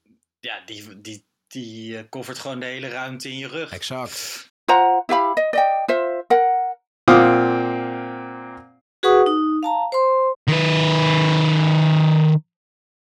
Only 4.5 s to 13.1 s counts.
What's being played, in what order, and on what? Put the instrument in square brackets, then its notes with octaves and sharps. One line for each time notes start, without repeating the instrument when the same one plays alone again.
[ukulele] F4 C5 F#5 A#5
E4 G4 F5 B5
D#5
D5 D#5 G5
F4 C5 E5
A#4 F#5
[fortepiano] A#2 C4 F5 F#5 D6 D#6
[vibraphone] F#4 G#4 B4 F#5 C#6 D#6
D#4 D#6
F5 A5 A#5
C5 C6
[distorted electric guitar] D#3 B4